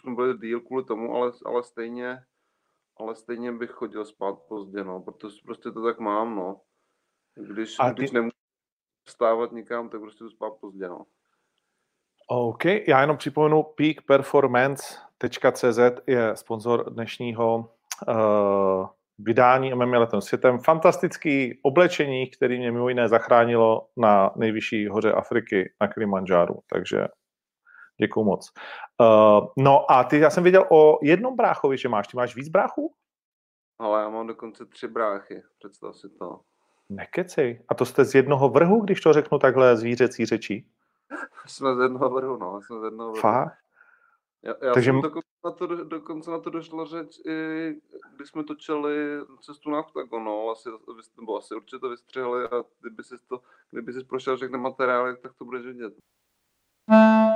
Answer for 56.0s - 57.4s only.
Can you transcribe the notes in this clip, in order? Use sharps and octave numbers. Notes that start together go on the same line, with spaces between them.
A3